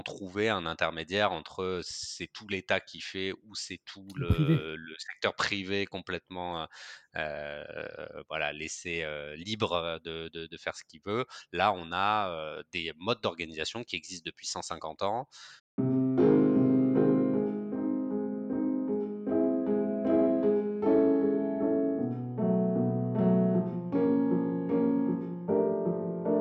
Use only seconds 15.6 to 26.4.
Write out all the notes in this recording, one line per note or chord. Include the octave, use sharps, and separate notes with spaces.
C3
D#3 G#3 C4 F4
C3
D#3 G#3 C4 F4
G#3
C4 D#4
G#3
C4 D#4
G#3
C4 E4 G#4
G#3
C4 E4 G#4
G#3
C#4 E4 A4
G#3
C#4 E4 A4
B2
F#3 A3
B2
F#3 A3
F3
A#3 C#4
F3
A#3 C#4
F3
A3 D4 G4 A#4
F3
A3 D4 A#4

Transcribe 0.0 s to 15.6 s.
trouver un intermédiaire entre c'est tout l'État qui fait ou c'est tout le, le, secteur privé complètement euh, voilà laissé euh, libre de, de, de, faire ce qu'il veut. Là, on a euh, des modes d'organisation qui existent depuis 150 ans